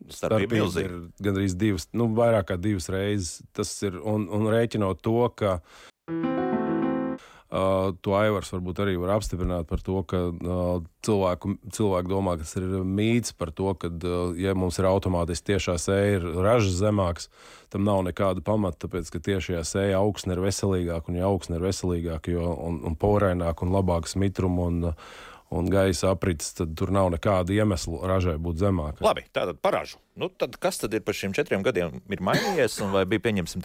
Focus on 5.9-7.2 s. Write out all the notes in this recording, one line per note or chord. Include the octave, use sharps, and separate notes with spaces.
E3
C4
F#4
A3
E3
C4